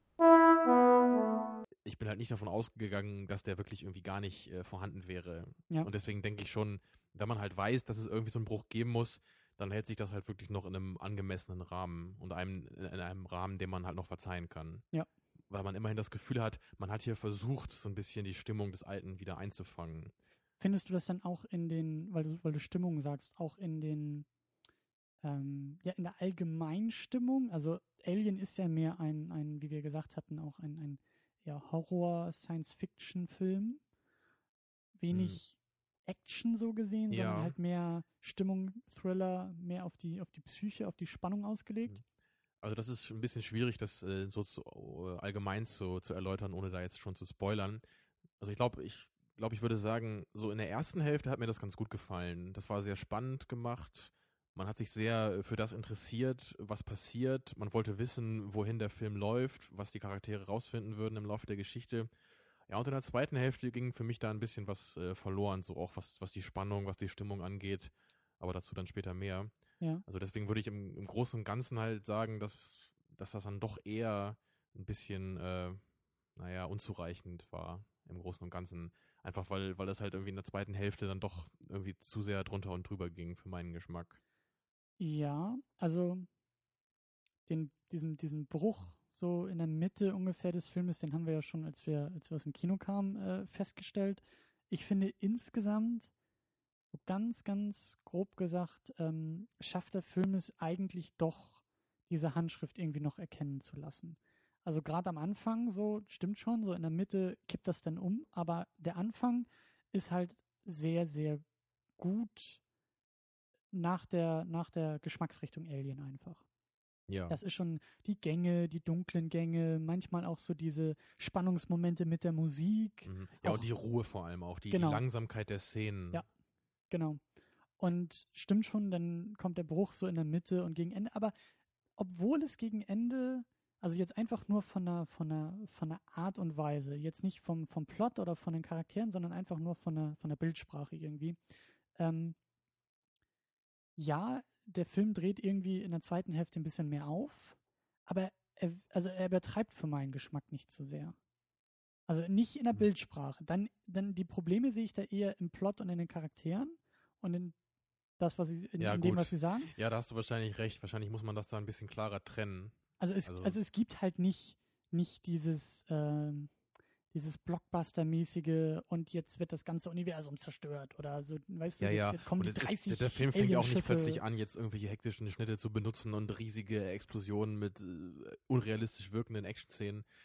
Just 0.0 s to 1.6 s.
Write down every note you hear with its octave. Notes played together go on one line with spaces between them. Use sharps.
E4
B3
A3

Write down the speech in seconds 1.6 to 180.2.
ich bin halt nicht davon ausgegangen, dass der wirklich irgendwie gar nicht äh, vorhanden wäre. Ja. Und deswegen denke ich schon, wenn man halt weiß, dass es irgendwie so einen Bruch geben muss, dann hält sich das halt wirklich noch in einem angemessenen Rahmen und einem, in einem Rahmen, den man halt noch verzeihen kann. Ja. Weil man immerhin das Gefühl hat, man hat hier versucht, so ein bisschen die Stimmung des Alten wieder einzufangen. Findest du das dann auch in den, weil du, weil du Stimmung sagst, auch in den, ähm, ja, in der Allgemeinstimmung? Also Alien ist ja mehr ein, ein, wie wir gesagt hatten, auch ein, ein ja, Horror-Science-Fiction-Film. Wenig, hm. Action so gesehen, ja. sondern halt mehr Stimmung, Thriller, mehr auf die, auf die Psyche, auf die Spannung ausgelegt. Mhm. Also das ist ein bisschen schwierig, das äh, so zu, äh, allgemein zu, zu erläutern, ohne da jetzt schon zu spoilern. Also ich glaube, ich glaube, ich würde sagen, so in der ersten Hälfte hat mir das ganz gut gefallen. Das war sehr spannend gemacht. Man hat sich sehr für das interessiert, was passiert. Man wollte wissen, wohin der Film läuft, was die Charaktere rausfinden würden im Laufe der Geschichte. Ja, und in der zweiten Hälfte ging für mich da ein bisschen was äh, verloren, so auch was, was die Spannung, was die Stimmung angeht. Aber dazu dann später mehr. Ja. Also deswegen würde ich im, im Großen und Ganzen halt sagen, dass, dass das dann doch eher ein bisschen, äh, naja, unzureichend war im Großen und Ganzen. Einfach weil, weil das halt irgendwie in der zweiten Hälfte dann doch irgendwie zu sehr drunter und drüber ging für meinen Geschmack. Ja, also den, diesen, diesen Bruch so in der Mitte ungefähr des Filmes, den haben wir ja schon, als wir, als wir aus dem Kino kamen, äh, festgestellt. Ich finde insgesamt, so ganz, ganz grob gesagt, ähm, schafft der Film es eigentlich doch, diese Handschrift irgendwie noch erkennen zu lassen. Also gerade am Anfang, so stimmt schon, so in der Mitte kippt das dann um, aber der Anfang ist halt sehr, sehr gut nach der, nach der Geschmacksrichtung Alien einfach. Ja. Das ist schon die Gänge, die dunklen Gänge, manchmal auch so diese Spannungsmomente mit der Musik. Mhm. Ja, auch, und die Ruhe vor allem auch, die, genau. die Langsamkeit der Szenen. Ja, genau. Und stimmt schon, dann kommt der Bruch so in der Mitte und gegen Ende. Aber obwohl es gegen Ende, also jetzt einfach nur von der, von der, von der Art und Weise, jetzt nicht vom, vom Plot oder von den Charakteren, sondern einfach nur von der, von der Bildsprache irgendwie. Ähm, ja, der Film dreht irgendwie in der zweiten Hälfte ein bisschen mehr auf, aber er, also er übertreibt für meinen Geschmack nicht so sehr. Also nicht in der mhm. Bildsprache. Dann, dann die Probleme sehe ich da eher im Plot und in den Charakteren und in das, was sie, in, ja, in dem, was sie sagen. Ja, da hast du wahrscheinlich recht. Wahrscheinlich muss man das da ein bisschen klarer trennen. Also es, also, also es gibt halt nicht, nicht dieses, ähm, dieses Blockbuster-mäßige und jetzt wird das ganze Universum zerstört oder so, weißt du, ja, jetzt, ja. jetzt kommen und die 30 ist, Der Film fängt ja auch nicht plötzlich an, jetzt irgendwelche hektischen Schnitte zu benutzen und riesige Explosionen mit äh, unrealistisch wirkenden Action-Szenen.